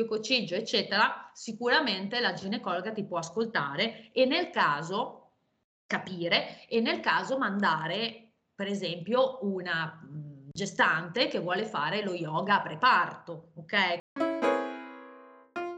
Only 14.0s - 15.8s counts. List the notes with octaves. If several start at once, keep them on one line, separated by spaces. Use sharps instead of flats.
C#4 E4
C4 E4 G#4 A#4 B4 C#5
F4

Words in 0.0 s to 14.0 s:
cocigio, eccetera, sicuramente la ginecologa ti può ascoltare e nel caso capire e nel caso mandare per esempio una gestante che vuole fare lo yoga a preparto, ok?